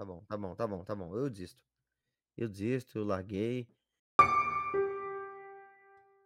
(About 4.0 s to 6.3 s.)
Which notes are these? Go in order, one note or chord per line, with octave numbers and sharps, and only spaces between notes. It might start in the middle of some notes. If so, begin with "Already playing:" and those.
D6 C#7
G4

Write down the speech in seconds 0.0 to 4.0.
Tá bom, tá bom, tá bom, tá bom. Eu desisto. Eu desisto, eu larguei.